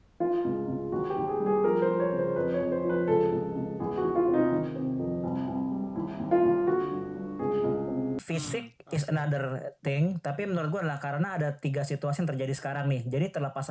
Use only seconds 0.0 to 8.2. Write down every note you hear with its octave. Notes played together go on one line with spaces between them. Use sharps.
E3 F4
C#2
C#2
D#2 F#4
G4
D#2
G#4
G3
G#4
F3 A#4
C5
F3
C#5
C#3
C5
F2 B4
C#5
F2
C5
F3
B4
C#2 A4
C#2
C#2
E2 G#4
F#4
E3
F4
C3
D#4
D#3
C3
F2
C2
C2
G3
D#2 E4
D#2
F4
D#2
D3 F#4
G2
G2
C#2 G#4
C#2
C3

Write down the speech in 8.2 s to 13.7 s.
fisik is another thing, tapi menurut gue adalah karena ada tiga situasi yang terjadi sekarang nih. Jadi terlepas